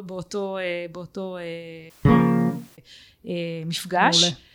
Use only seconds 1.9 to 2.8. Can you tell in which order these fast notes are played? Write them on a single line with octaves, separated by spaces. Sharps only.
C#3 A#3 F3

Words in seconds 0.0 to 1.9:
באותו, אה, באותו אה,